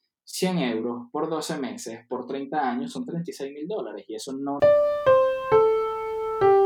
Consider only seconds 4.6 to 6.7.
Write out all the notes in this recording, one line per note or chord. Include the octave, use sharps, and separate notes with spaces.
D5
C5
A4
G4